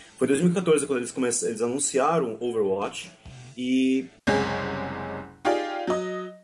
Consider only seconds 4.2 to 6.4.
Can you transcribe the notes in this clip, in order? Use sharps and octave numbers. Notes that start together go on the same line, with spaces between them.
F#1 C2 C3 G#3 C#4 G#4
D#4 F4 G4 G#4 D5 F5
F#3 D#5